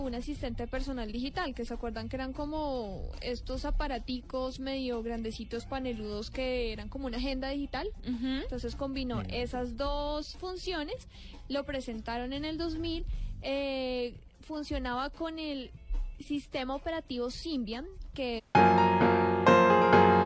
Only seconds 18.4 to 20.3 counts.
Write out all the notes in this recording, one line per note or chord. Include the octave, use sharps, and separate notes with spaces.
F#2 F3 A#3 G#5
A#5
F#2 F3 A#3
F#2 F3 A#3 C5
G#4
A#4
F#2 F3 A#3 G#4